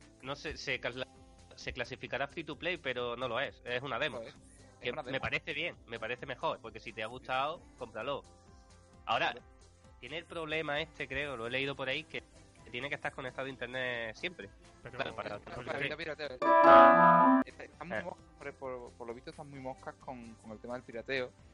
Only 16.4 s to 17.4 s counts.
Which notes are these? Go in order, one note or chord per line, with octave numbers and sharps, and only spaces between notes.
E4 D5
B3 C#4 E4
F3
C4